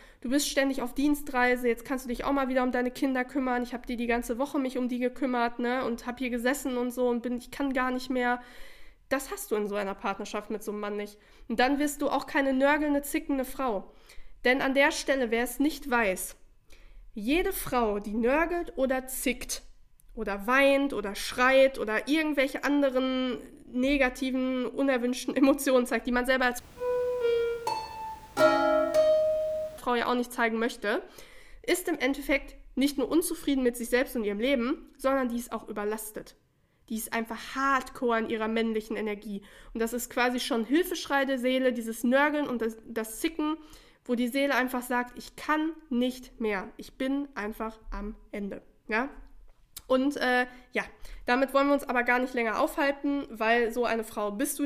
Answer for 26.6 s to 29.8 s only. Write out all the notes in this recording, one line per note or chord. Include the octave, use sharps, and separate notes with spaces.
B4
A#4
A5
C#4 E4 D#5
D#5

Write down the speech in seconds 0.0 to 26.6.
du bist ständig auf Dienstreise, jetzt kannst du dich auch mal wieder um deine Kinder kümmern, ich habe dir die ganze Woche mich um die gekümmert, ne? Und hab hier gesessen und so und bin, ich kann gar nicht mehr das hast du in so einer Partnerschaft mit so einem Mann nicht. Und dann wirst du auch keine nörgelnde, zickende Frau. Denn an der Stelle, wer es nicht weiß, jede Frau, die nörgelt oder zickt oder weint oder schreit oder irgendwelche anderen negativen, unerwünschten Emotionen zeigt, die man selber als